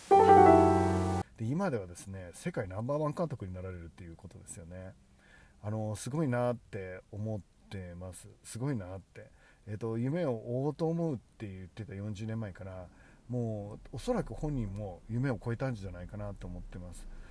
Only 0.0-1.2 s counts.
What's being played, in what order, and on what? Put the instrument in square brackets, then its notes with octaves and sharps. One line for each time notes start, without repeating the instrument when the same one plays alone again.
[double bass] F#2 [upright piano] G4 G5
[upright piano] A4 A5
G4 G5
F#4 F#5
E4 E5